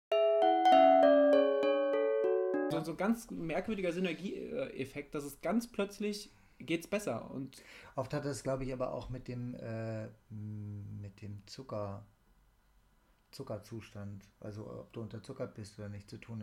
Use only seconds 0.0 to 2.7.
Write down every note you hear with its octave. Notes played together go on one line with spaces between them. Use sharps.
G#4 E5
E4 F#5
F#5
C#4 E5
C#4 D5
G#4 C#5
D4 C#5
A4
F#4
D4